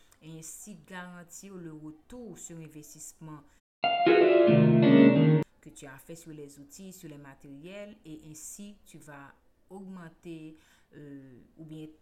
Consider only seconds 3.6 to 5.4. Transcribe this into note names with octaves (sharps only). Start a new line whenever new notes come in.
F5
F4 F#4 G#4 A4 B4
F4 D5 E5
C3 D#3 A3 F4
G#3 A#3 C#4 D4
D#3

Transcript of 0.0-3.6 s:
ainsi garantir le retour sur investissement